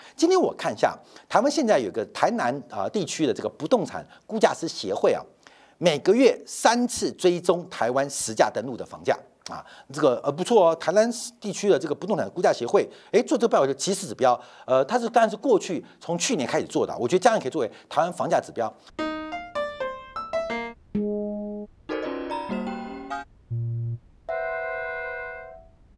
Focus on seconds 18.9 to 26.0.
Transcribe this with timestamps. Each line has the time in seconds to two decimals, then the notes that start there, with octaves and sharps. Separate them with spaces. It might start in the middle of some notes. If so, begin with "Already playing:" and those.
18.99 D#4
19.32 F5
19.55 D5
19.80 C5
20.16 E6
20.33 E5
20.50 A#3
20.95 G#3
21.89 D#4 F#4 A4 A#4 C5 D5
22.03 C#4 D#4 F4 B4 D5 D#5
22.30 D5 A#5 B5
22.49 G3 A#3 F#4 C5 E7
22.67 C#4 G4 G5
23.10 F5 G#5 D#6 F6 G6
23.50 A#2
24.29 B4 C5 E5 F#5